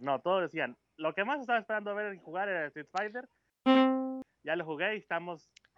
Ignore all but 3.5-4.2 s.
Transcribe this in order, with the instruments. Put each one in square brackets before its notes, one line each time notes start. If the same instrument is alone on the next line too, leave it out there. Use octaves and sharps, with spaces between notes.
[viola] C4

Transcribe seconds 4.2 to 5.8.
Ya lo jugué y estamos